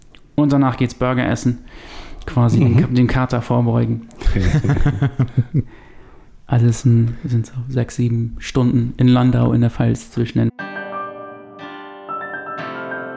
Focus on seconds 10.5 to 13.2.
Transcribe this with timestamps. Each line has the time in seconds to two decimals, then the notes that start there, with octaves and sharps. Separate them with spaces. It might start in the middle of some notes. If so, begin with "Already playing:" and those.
Already playing: B3
10.59 G3 D4 G4 G6
10.76 G6
10.92 D6
11.59 G3 D4 F4
12.09 E6
12.21 A6
12.33 G6
12.46 E6
12.58 C3 F3 A3 E4 G6
12.75 F6
12.91 G6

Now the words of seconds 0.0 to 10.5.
Und danach geht's Burger essen, quasi Mhm. den, den Kater vorbeugen. Also es sind, sind so sechs, sieben Stunden in Landau in der Pfalz zwischen den